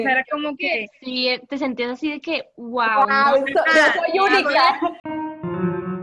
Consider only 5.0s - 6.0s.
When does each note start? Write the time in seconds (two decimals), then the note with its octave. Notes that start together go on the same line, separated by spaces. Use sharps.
5.05 D#4
5.43 F3
5.54 F#3
5.63 F3
5.82 F#3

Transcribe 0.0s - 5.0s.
O sea, era como que... Sí, te sentías así de que, wow. yo soy única.